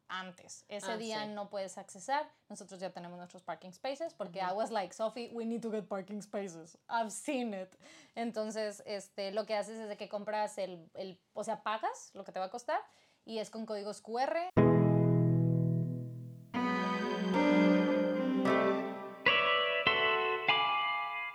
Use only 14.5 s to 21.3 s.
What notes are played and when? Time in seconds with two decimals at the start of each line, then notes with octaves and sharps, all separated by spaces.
14.57 B2 E3 G#3
16.54 F#3 G#3 B3 G6
17.34 B3 D4 A#4 C5
18.14 G3 C4
18.45 G3 A3 G4 D#5 A5 D6
19.26 B4 C#5 D5 E5
19.87 F#4 A4 E5 C6
20.49 F5 G#5 B5 D6